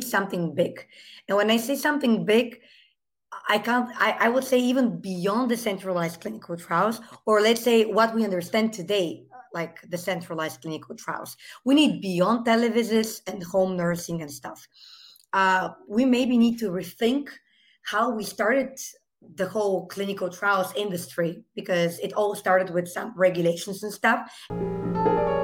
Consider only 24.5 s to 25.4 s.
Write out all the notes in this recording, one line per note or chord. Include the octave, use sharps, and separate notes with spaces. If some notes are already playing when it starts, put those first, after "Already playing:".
Already playing: A#1 A#2 G#4 A#4
G3
A#1
A4
A#2 G#4 A#4
D5
C#5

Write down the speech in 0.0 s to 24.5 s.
something big. And when I say something big, I can't, I, I would say even beyond decentralized clinical trials, or let's say what we understand today, like decentralized clinical trials. We need beyond televisits and home nursing and stuff uh, we maybe need to rethink how we started the whole clinical trials industry because it all started with some regulations and stuff.